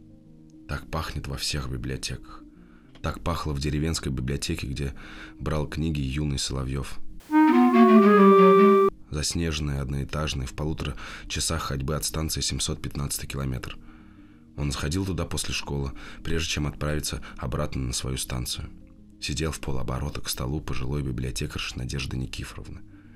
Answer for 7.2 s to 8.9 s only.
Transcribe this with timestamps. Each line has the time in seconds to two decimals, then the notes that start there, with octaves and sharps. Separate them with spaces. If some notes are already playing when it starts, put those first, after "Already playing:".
7.32 D#4
7.48 C4
7.52 B3 F4
7.73 A#3 F#4
7.88 A3
7.95 G4
8.02 G#3 G#4
8.16 G3 G4
8.37 F#3
8.58 G#3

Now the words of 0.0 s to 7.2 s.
Так пахнет во всех библиотеках. Так пахло в деревенской библиотеке, где брал книги юный Соловьев.